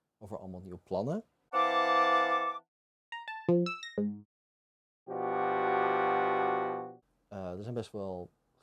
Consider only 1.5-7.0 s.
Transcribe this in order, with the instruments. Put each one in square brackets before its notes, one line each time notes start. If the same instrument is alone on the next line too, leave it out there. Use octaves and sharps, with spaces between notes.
[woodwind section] E3 C4 F5 F#5 A5 D6
[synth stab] A#5
A5
F3
E6
A#6
G#2
[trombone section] B2 F3 D4 F#4 G4